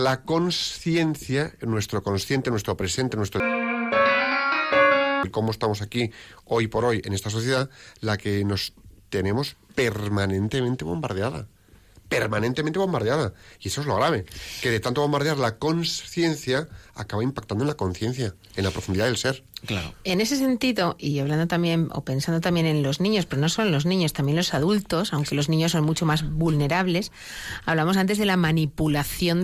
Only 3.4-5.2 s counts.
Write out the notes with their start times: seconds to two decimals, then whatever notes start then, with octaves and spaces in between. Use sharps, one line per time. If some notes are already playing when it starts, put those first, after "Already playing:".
Already playing: A#3 C5
3.92 A3 C#5
4.06 B3
4.19 C4
4.31 C#4
4.52 D#4
4.72 D4 C#5
4.91 C#4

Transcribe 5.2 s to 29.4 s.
el cómo estamos aquí hoy por hoy en esta sociedad, la que nos tenemos permanentemente bombardeada. Permanentemente bombardeada. Y eso es lo grave, que de tanto bombardear la conciencia acaba impactando en la conciencia, en la profundidad del ser. Claro. En ese sentido, y hablando también, o pensando también en los niños, pero no solo en los niños, también los adultos, aunque los niños son mucho más vulnerables, hablamos antes de la manipulación